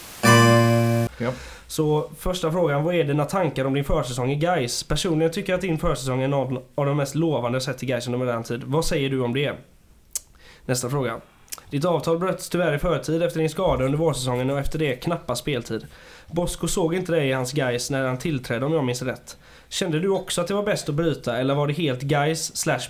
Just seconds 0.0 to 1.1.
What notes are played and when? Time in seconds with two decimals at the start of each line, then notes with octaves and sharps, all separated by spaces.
0.24 A#2 D5 B5 C6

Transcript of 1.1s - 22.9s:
Ja. Så första frågan, vad är dina tankar om din försäsong i Gais? Personligen tycker jag att din försäsong är någon av de mest lovande jag sett i Gais under modern tid. Vad säger du om det? Nästa fråga. Ditt avtal bröts tyvärr i förtid efter din skada under vårsäsongen och efter det knappa speltid. Bosko såg inte dig i hans Gais när han tillträdde om jag minns rätt. Kände du också att det var bäst att bryta eller var det helt Gais slash